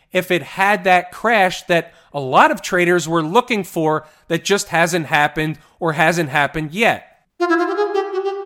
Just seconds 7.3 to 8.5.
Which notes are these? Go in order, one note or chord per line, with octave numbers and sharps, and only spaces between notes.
F4
E4
F4
G4
G#4
G4
F#4
G4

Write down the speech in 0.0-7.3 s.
if it had that crash that a lot of traders were looking for that just hasn't happened or hasn't happened yet?